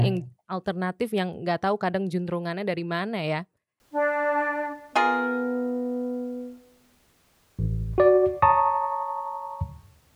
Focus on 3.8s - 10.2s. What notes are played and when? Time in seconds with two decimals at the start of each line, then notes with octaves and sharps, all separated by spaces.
3.92 D4
4.95 B3 F4 G#4 A#4
7.59 A1
7.98 F#4 D5
8.42 C#5 A5 A#5 C#6 D#6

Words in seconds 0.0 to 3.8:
yang alternatif yang nggak tahu kadang juntrungannya dari mana ya.